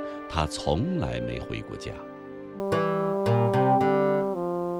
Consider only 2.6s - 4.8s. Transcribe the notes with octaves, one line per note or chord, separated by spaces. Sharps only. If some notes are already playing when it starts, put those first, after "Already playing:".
Already playing: G3
E3
A#2
C3
D3 G3
F3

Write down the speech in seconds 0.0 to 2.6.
他从来没回过家。